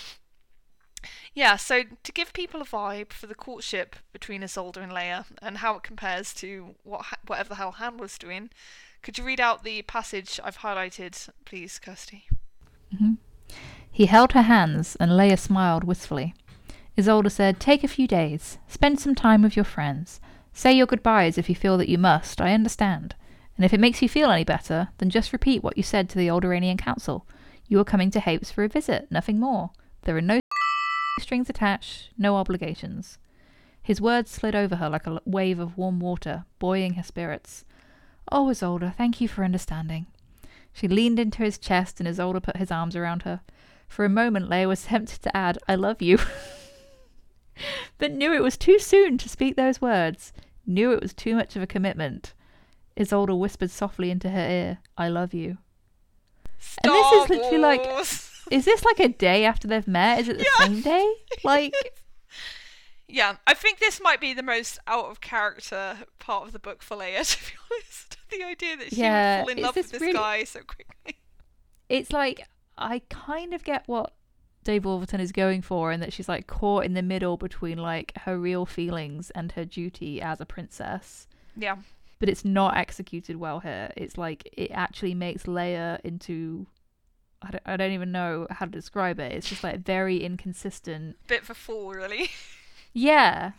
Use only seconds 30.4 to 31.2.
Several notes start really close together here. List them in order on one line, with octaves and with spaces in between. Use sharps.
D6 B6 E6